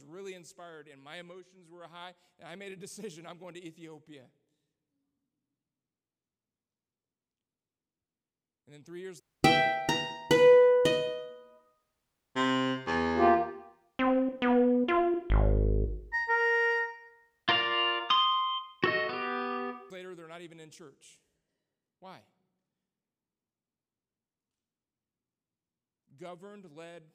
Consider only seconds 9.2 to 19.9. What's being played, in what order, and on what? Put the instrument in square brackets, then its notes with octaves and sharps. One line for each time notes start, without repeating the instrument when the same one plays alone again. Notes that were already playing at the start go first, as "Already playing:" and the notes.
[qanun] E5 G5
A#5
B4
D#5
[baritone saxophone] C3
E2
[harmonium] A#3 F4 G4
[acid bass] C4
B3
F4
G#1
[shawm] A#5
[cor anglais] A#4 [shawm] A#5
[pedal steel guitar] F4 A#4 D5 F5
C6 D#6
F#4 A4 D#5
B3 G4